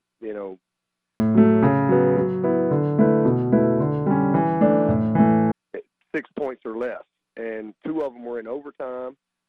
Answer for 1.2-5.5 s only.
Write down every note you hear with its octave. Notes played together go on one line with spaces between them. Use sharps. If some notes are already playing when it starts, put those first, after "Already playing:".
Already playing: A2
F#3 A3
C#3
F#3 B3
F#3
B3 E4
D3
A3 E4 B4
B2
A3 E4 B4
D3
G3 C#4
E3
A3 D4
A2
E3 A3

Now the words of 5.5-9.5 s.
six points or less and two of them were in overtime.